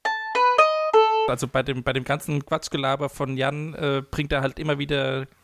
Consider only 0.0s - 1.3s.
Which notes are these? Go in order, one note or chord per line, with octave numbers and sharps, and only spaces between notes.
A5
B4
D#5
A4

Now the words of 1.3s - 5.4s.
Also bei dem, bei dem ganzen Quatschgelaber von Jan äh, bringt er halt immer wieder